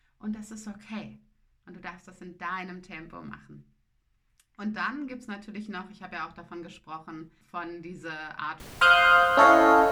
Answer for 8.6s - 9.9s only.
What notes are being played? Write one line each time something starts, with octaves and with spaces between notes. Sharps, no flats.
C5 F5 C6 D#6 F#6 G6
C#4 E4 A4 C#5 D#5 F5